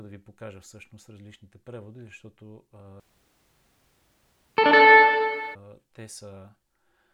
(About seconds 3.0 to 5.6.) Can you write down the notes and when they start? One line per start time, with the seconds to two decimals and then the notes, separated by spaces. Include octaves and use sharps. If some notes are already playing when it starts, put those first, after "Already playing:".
4.58 A4
4.66 D4
4.73 A4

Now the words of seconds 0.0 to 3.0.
да ви покажа всъщност различните преводи, защото